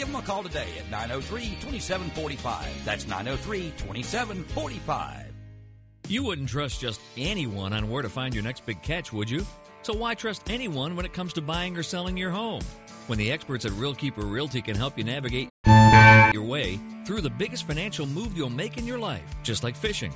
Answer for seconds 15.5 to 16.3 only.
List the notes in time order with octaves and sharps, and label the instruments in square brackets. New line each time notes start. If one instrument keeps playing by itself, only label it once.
[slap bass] A2 [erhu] A5
[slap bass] A2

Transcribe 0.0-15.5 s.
Give them a call today at 903 2745. That's 903 2745. You wouldn't trust just anyone on where to find your next big catch, would you? So why trust anyone when it comes to buying or selling your home? When the experts at RealKeeper Realty can help you navigate